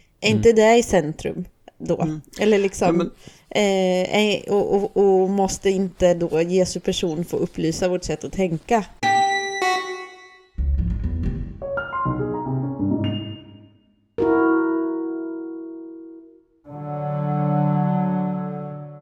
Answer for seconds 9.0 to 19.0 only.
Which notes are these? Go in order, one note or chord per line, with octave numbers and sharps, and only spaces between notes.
G4 B6
F#4
C#2
G#1 F3
G#3
E2
D2 C3
C#5
F6
C6
B1
G#4
A#5
C3
C#4
G2
G#2
F7
E4 F#4 A#4
D3 F#3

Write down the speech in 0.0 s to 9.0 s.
är inte det i centrum då? Eller liksom, Ja, men- eh, och, och, och måste inte då Jesu person få upplysa vårt sätt att tänka